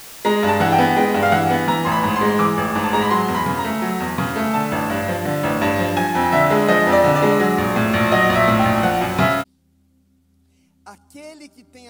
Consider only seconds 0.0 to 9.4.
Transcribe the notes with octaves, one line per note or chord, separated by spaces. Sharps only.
G#3 A#5
G2
A5
E3 F#5
G5
B3
G#3 G5
G2
F5
E3 F#5
B3
E3 A#5
A1 C6
B5
G#2
C6
G#3
E3 D6
A1
G#2
A5
G#3 A#5
B5
F#3 C6
E2
B5
C#3
A#5
A3
F#3
E2
C#3
A3
D3 A5
A1
G2
F3
D3
A1
G2
F3
F3 G#5
F2
D3 E5
G#3
F3 D#5
F2
D5
D3
D5
G#3
F#3
A#1
A2
A#1
F#3 D#5
A#1
E5
A2
G5
A#1
F3 F#5
F#2
C#3 E5